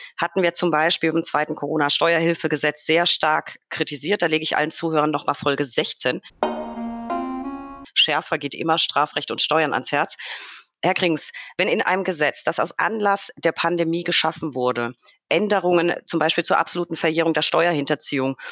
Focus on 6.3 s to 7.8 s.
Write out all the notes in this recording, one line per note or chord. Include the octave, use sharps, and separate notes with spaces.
A#3 D#4
A#3
C4 F4
C#4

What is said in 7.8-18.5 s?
Schärfer geht immer Strafrecht und Steuern ans Herz. Herr Krings, wenn in einem Gesetz, das aus Anlass der Pandemie geschaffen wurde, Änderungen zum Beispiel zur absoluten Verjährung der Steuerhinterziehung